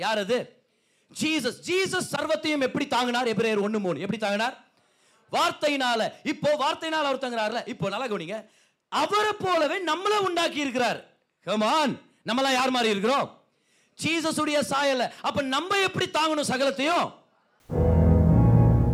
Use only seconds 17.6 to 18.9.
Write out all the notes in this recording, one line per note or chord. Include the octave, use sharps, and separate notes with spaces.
A1 E2 G#2 B2 D#3 E3
F1 B1 E2 A#2 D#3 C#4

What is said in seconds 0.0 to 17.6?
யார் அது? ஜீசஸ். ஜீசஸ் சர்வத்தையும் எப்படி தாங்கினார்? எபிரேயர் ஒன்று மூணு. எப்படி தாங்கினார்? வார்த்தையினால. இப்போ வார்த்தையினால் அவர் தாங்கினார்ல இப்போ நல்லா கவனிங்க. அவரை போலவே நம்மளை உண்டாக்கி இருக்கிறார். கமான் நம்மளாம் யார் மாதிரி இருக்கிறோம்? ஜீசஸ் உடைய சாயல அப்ப நம்ம எப்படி தாங்கணும் சகலத்தையும்?